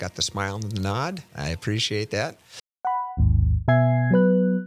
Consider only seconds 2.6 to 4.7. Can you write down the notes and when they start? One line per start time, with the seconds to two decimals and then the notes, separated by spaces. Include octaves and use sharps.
2.85 F#5 B5
3.17 A1 D#2 G#2
3.68 B2 B3 E5 G#5 G#6 C7
4.11 F#3 B3 B4 F#6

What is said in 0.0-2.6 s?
Got the smile and the nod. I appreciate that.